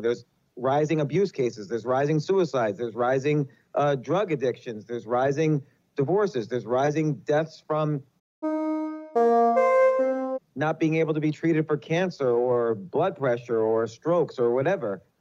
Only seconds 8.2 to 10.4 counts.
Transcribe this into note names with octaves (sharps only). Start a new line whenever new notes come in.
D#4
A#3
C5
C4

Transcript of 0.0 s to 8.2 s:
There's rising abuse cases, there's rising suicides, there's rising uh, drug addictions, there's rising divorces, there's rising deaths from